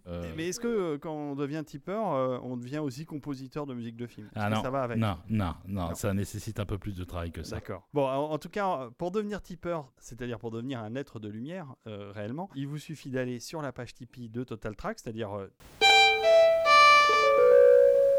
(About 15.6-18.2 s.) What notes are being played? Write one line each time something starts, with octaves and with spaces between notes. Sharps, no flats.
A4 G5
E5
D5
A4
C#5
B4
C#5
C#5